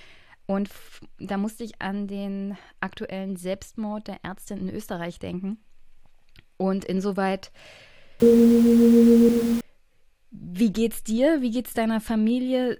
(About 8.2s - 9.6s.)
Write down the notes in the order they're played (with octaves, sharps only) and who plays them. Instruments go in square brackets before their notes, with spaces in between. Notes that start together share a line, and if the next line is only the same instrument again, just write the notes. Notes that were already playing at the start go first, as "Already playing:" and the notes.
[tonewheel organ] A#3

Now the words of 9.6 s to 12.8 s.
wie geht's dir? Wie geht's deiner Familie?